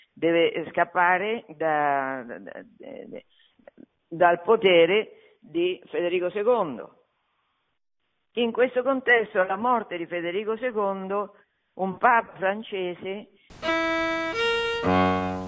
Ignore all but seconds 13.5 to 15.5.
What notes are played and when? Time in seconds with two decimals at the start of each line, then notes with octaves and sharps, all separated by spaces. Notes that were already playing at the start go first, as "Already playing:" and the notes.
13.63 E4
14.36 A#4
14.83 F#2